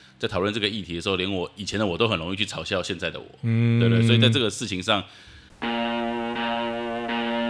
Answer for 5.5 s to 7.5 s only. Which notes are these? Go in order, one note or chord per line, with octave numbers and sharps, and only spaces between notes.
A#2
A#2
A#2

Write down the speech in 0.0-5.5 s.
在讨论这个议题的时候，连我以前的我都很容易去嘲笑现在的我，嗯，对不对？所以在这个事情上，